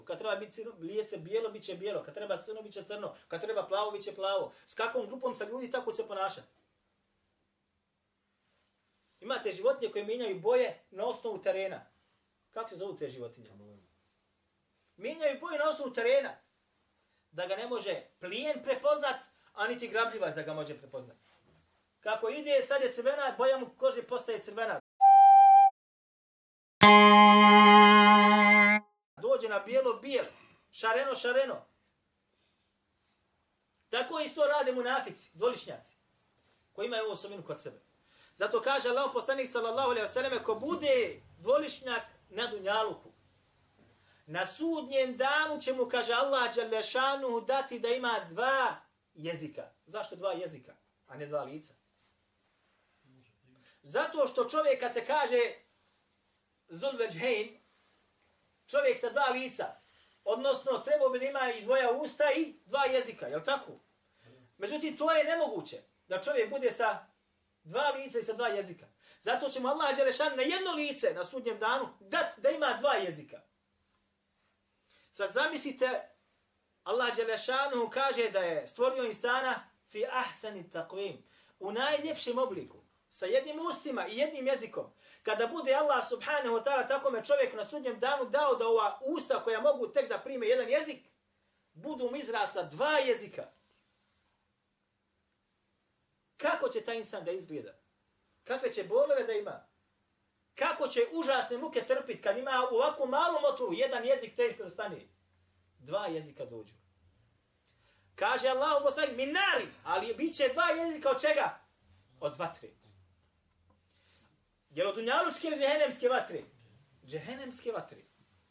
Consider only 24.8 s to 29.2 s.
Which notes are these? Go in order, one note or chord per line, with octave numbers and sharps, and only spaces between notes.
G5
G#3 G#4 C6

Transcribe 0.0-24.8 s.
Kad treba biti lijece bijelo, bit će bijelo. Kad treba crno, bit će crno. Kad treba plavo, bit će plavo. S kakvom grupom sa ljudi, tako se ponašati. Imate životinje koje mijenjaju boje na osnovu terena. Kako se zovu te životinje? Mijenjaju boje na osnovu terena. Da ga ne može plijen prepoznat, a niti grabljivac da ga može prepoznat. Kako ide, sad je crvena, boja mu kože postaje crvena.